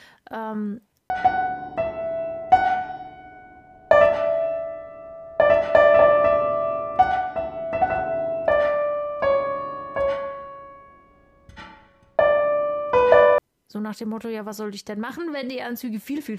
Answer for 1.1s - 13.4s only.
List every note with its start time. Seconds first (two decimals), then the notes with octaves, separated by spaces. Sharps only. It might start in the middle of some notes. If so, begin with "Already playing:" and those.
Already playing: F#5
1.25 F#5
1.78 E5
2.52 F#5
3.91 D5
4.01 E5
5.40 D5
5.50 E5
5.75 D5
5.94 E5
5.99 D5
6.24 E5
6.99 F#5
7.36 E5
7.73 E5
7.82 F#5
7.90 E5
8.48 D5
9.22 C#5
9.96 C#5
12.19 D5
12.93 B4
13.12 D5